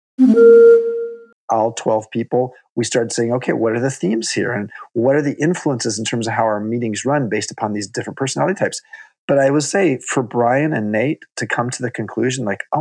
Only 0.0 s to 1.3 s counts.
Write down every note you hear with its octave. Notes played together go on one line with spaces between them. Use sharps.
C4
A3
A#4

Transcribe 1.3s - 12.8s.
all 12 people. We started saying, okay, what are the themes here? And what are the influences in terms of how our meetings run based upon these different personality types? But I would say for Brian and Nate to come to the conclusion, like, oh